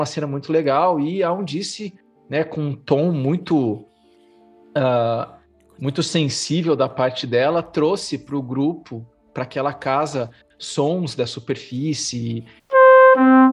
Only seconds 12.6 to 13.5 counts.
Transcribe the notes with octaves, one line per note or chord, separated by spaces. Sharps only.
C5
C4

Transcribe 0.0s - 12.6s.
uma cena muito legal e a Undice, né, com um tom muito uh, muito sensível da parte dela, trouxe para o grupo, para aquela casa, sons da superfície